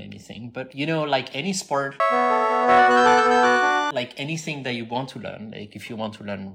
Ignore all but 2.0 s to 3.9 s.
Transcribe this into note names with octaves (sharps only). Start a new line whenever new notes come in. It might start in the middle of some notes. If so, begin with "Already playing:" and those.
Already playing: C#5 E5
B3
A4
B3
F#4 C#5 E5
D5 F#5
B3 F#6
E6 G6
A4 D6 F#6
E6 G6
B3
E6 G6
F#4 D6 F#6
D4